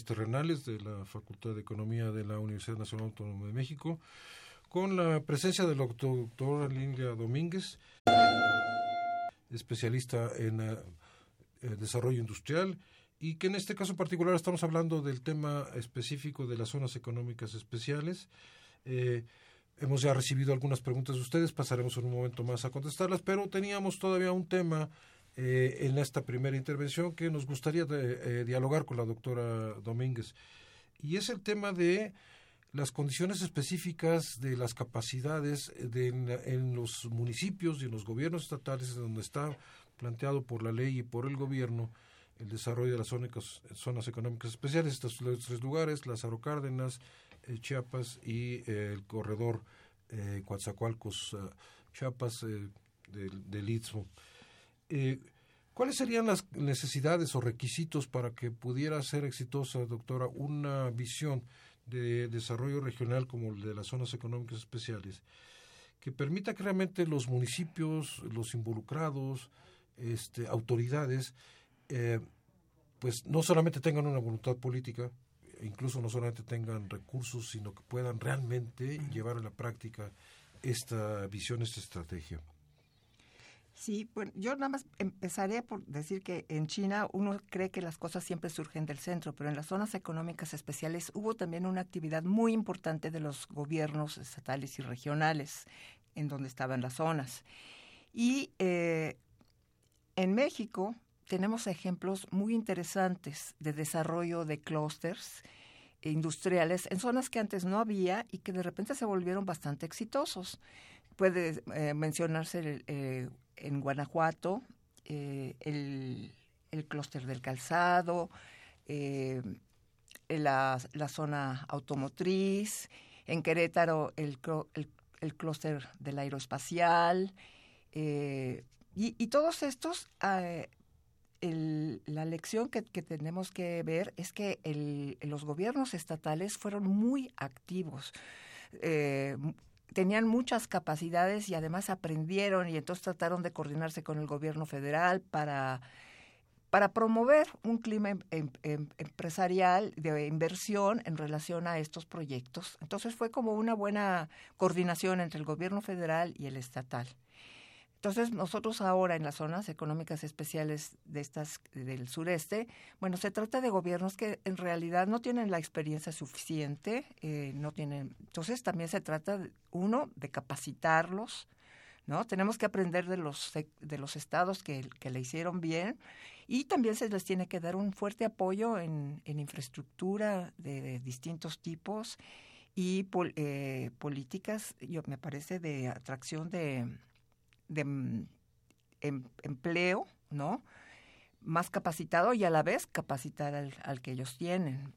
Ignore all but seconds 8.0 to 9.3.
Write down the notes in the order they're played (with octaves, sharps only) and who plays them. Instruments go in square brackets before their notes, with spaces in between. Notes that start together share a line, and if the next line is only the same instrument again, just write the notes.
[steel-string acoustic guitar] F5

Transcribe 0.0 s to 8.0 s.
terrenales de la Facultad de Economía de la Universidad Nacional Autónoma de México, con la presencia de la doctora Lilia Domínguez,